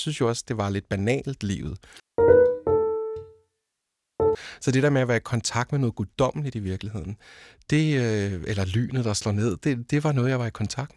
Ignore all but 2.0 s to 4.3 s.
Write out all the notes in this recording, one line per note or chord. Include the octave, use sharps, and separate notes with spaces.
A#4
B4
A4
A4